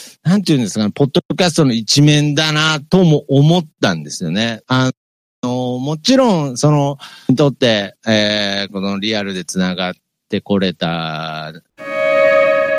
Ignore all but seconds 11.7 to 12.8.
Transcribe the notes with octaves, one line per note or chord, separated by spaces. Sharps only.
C#5 D#5